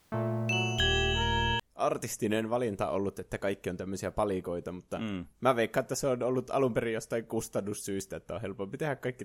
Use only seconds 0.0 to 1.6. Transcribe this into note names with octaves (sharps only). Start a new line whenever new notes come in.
A#2 A3
F#3 E7 F#7
D#1 G4 G#6 F#7 G7
A#4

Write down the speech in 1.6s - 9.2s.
artistinen valinta ollut, että kaikki on tämmöisiä palikoita, mutta mm. mä veikkaan, että se on ollut alun perin jostain kustannussyistä, että on helpompi tehdä kaikki